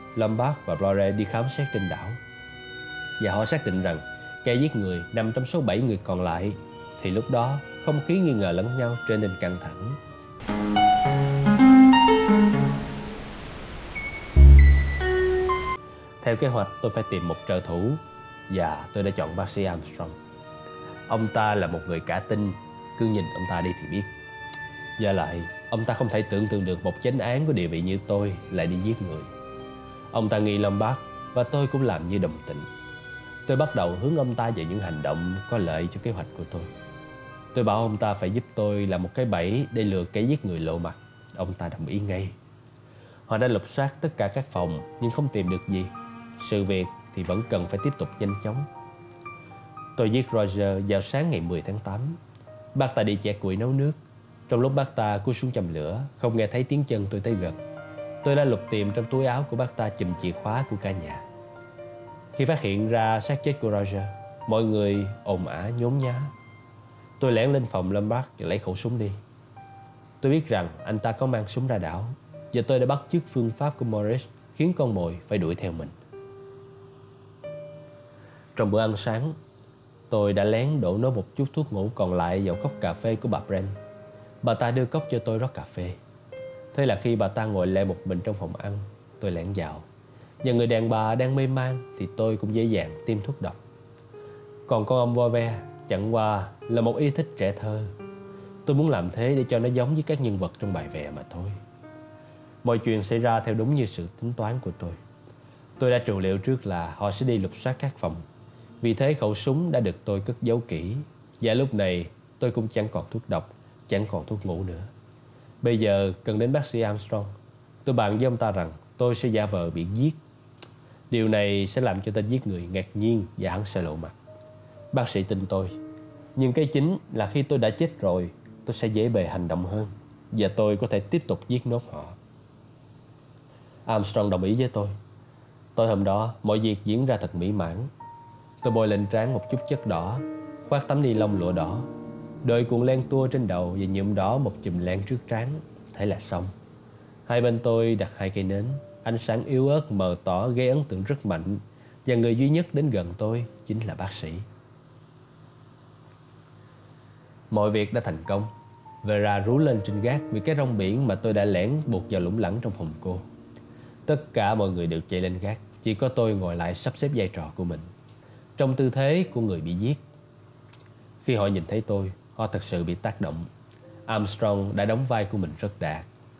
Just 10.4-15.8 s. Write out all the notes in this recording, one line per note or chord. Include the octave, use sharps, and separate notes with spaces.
G#2
F#5
C#3
G#3
C4
A#5
A4
G#3
C#3
C#7
C#2
B6
F#4
C6